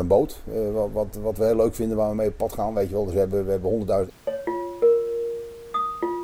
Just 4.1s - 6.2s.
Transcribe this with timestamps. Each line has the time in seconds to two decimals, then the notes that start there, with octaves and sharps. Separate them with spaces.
4.27 C#5
4.47 F4
4.82 A#4
5.74 D#6
6.03 F4